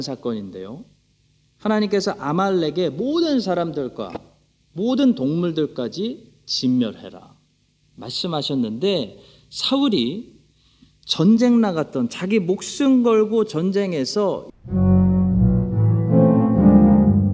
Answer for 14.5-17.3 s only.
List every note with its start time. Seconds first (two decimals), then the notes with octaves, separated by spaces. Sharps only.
14.65 F#1 F#3
15.31 B1 A#2
15.71 A2 E3 F#3
16.06 A#2 E3 F3 A3 C4 C#4
16.54 D#2 D3 F3 G3 G#3 A#3
17.01 G2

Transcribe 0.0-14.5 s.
사건인데요. 하나님께서 아말렉의 모든 사람들과 모든 동물들까지 진멸해라. 말씀하셨는데 사울이 전쟁 나갔던 자기 목숨 걸고 전쟁에서